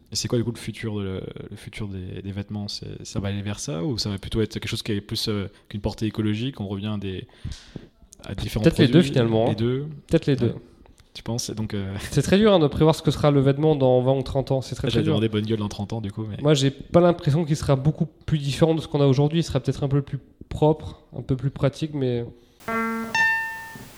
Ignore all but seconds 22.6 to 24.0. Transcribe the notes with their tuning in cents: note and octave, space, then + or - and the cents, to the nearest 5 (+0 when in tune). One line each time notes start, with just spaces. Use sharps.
A3 +45
A5 +35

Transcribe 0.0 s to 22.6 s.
Et c'est quoi, du coup, le futur, de le, le futur des, des vêtements? Ça va aller vers ça ou ça va plutôt être quelque chose qui est plus euh, qu'une portée écologique? On revient à des. À différents Peut-être les deux, finalement, Les hein. deux, Peut-être les deux. Tu penses? Donc, euh, C'est très dur hein, de prévoir ce que sera le vêtement dans 20 ou 30 ans. C'est très, très j'avais dur. demandé bonne gueule dans 30 ans, du coup. Mais... Moi, j'ai pas l'impression qu'il sera beaucoup plus différent de ce qu'on a aujourd'hui. Il sera peut-être un peu plus propre, un peu plus pratique, mais